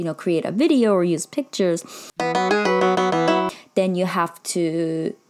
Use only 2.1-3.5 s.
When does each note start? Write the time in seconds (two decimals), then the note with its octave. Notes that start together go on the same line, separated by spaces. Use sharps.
2.19 E3 B3
2.35 F#3 B3
2.51 G#3 G#4
2.65 F#3 B4
2.81 F#3 B3
2.97 F#3 B3
3.12 E3 B3
3.28 F#3 E4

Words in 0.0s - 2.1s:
know create a video or use pictures.